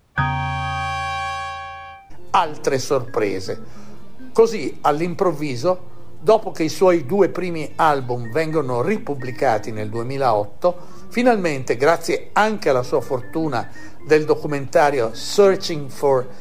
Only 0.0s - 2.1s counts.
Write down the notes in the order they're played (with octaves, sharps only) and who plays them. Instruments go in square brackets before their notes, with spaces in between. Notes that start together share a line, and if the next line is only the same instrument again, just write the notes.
[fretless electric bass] E2 C#3 B3 [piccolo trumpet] C#5 [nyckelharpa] G5 [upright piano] A#5 D#6 G#6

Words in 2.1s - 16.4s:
altre sorprese. Così all'improvviso dopo che i suoi due primi album vengono ripubblicati nel 2008, finalmente, grazie anche alla sua fortuna del documentario Searching for